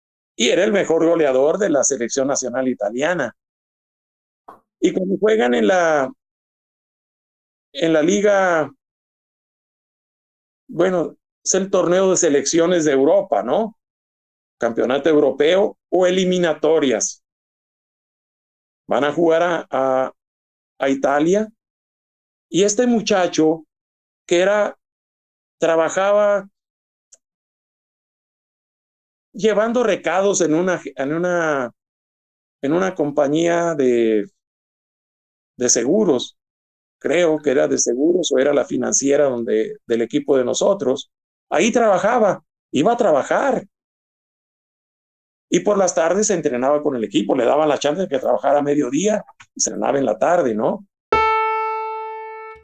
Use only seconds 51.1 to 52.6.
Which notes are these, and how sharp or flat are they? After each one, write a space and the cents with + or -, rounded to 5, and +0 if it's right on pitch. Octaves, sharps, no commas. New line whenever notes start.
A4 +0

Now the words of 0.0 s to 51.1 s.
y era el mejor goleador de la selección nacional italiana. Y cuando juegan en la, en la liga, bueno, es el torneo de selecciones de Europa, ¿no? Campeonato europeo o eliminatorias. Van a jugar a, a, a Italia y este muchacho que era, trabajaba llevando recados en una, en una, en una compañía de, de seguros, creo que era de seguros o era la financiera donde, del equipo de nosotros. Ahí trabajaba, iba a trabajar. Y por las tardes se entrenaba con el equipo, le daban la chance de que trabajara a mediodía y se entrenaba en la tarde, ¿no?